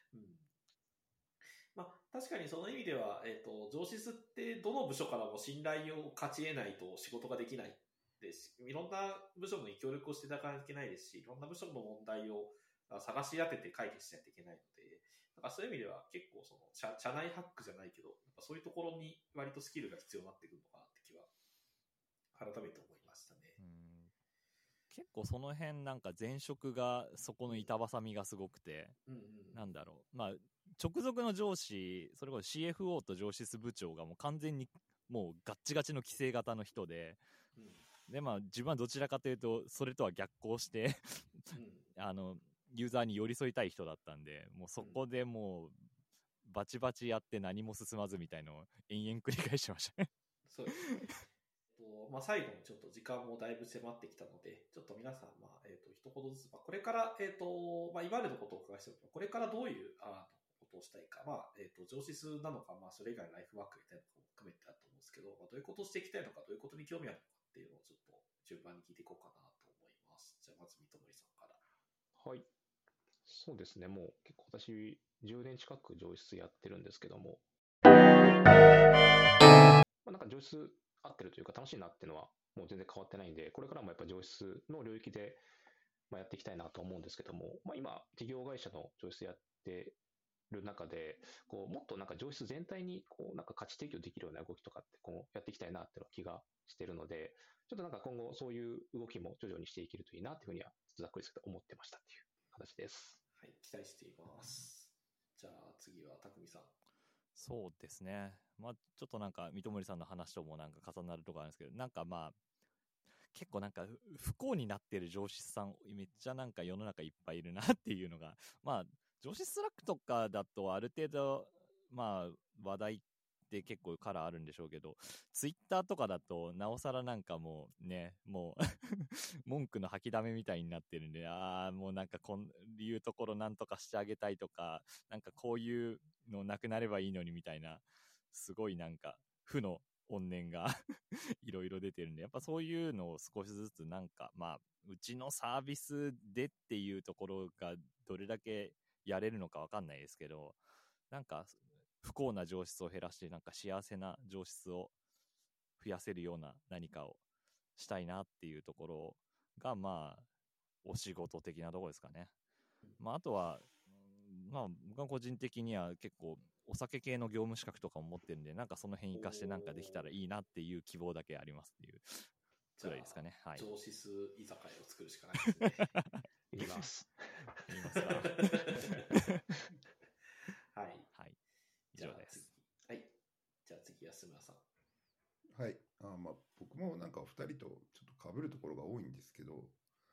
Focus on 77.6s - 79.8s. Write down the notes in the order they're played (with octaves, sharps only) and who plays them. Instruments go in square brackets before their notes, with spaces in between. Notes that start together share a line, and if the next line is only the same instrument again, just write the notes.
[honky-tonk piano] D#3 G4 D#5 [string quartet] F#3 F4 [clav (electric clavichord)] B3
[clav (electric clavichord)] G#1 [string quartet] A#4 E5 [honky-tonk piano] D#5 F#5 A6
[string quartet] D5 C6
[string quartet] B2 E5 G#5 [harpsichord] D3 [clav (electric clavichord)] C4 D#4 G#4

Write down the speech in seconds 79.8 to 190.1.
まあ、なんか上質合ってるというか楽しいなっていうのはもう全然変わってないんで、これからもやっぱ上質の領域で、まあ、やっていきたいなと思うんですけども、まあ、今、企業会社の上質やってる中で、こう、もっとなんか上質全体に、こう、なんか価値提供できるような動きとかって、こう、やっていきたいなっていう気がしてるので、ちょっとなんか今後そういう動きも徐々にしていけるといいなっていうふうには、ざっくりですけど思ってましたっていう形です。はい、期待しています。じゃあ、次は、匠さん。そうですね。まあ、ちょっとなんか、三森さんの話ともなんか重なるとこあるんですけど、なんかまあ、結構なんか不幸になってる上司さん、めっちゃなんか世の中いっぱいいるなっていうのが、まあ、上司スラックとかだとある程度、まあ、話題って結構カラーあるんでしょうけど、ツイッターとかだと、なおさらなんかもうね、もう文句の掃きだめみたいになってるんで、ああ、もうなんかこんいうところなんとかしてあげたいとか、なんかこういうのなくなればいいのにみたいな、すごいなんか負の怨念がいろいろ出てるんで、やっぱそういうのを少しずつなんか、まあ、うちのサービスでっていうところがどれだけやれるのかわかんないですけど、なんか不幸な上質を減らして、なんか幸せな上質を増やせるような何かをしたいなっていうところが、まあ、お仕事的なところですかね。まあ、あとは、うんまあ、僕は個人的には結構、お酒系の業務資格とかも持ってるんで、なんかその辺活かしてなんかできたらいいなっていう希望だけありますっていうじゃあくらいですかね。はい。上質居酒屋を作るしかないですね。いきます。言いますか？2人とちょっとかぶるところが多いんですけど、